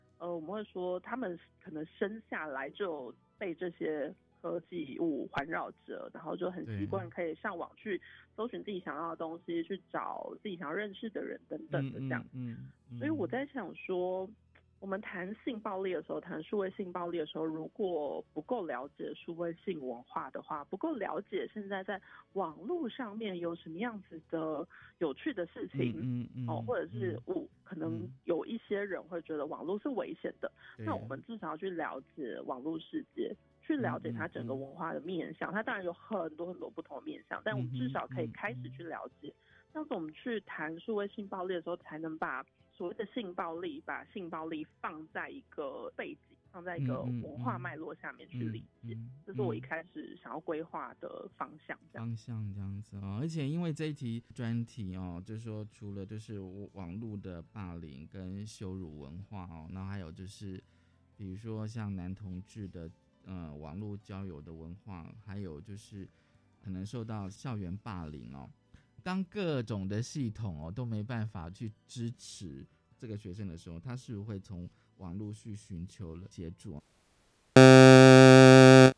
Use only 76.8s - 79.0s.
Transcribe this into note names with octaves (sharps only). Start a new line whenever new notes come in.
C3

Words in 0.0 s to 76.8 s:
呃，我们会说他们可能生下来就被这些科技物环绕着，然后就很习惯可以上网去搜寻自己想要的东西，去找自己想要认识的人等等的这样。嗯，所以我在想说。我们谈性暴力的时候，谈数位性暴力的时候，如果不够了解数位性文化的话，不够了解现在在网络上面有什么样子的有趣的事情，嗯嗯，哦，或者是我可能有一些人会觉得网络是危险的，那我们至少要去了解网络世界，去了解它整个文化的面向。它当然有很多很多不同的面向，但我们至少可以开始去了解。这样子，我们去谈数位性暴力的时候，才能把。所谓的性暴力，把性暴力放在一个背景，放在一个文化脉络下面去理解，这是我一开始想要规划的方向。方向这样子哦，而且因为这一题专题哦，就是说除了就是网络的霸凌跟羞辱文化哦，然后还有就是比如说像男同志的呃网络交友的文化，还有就是可能受到校园霸凌哦。当各种的系统哦都没办法去支持这个学生的时候，他是会从网络去寻求了协助。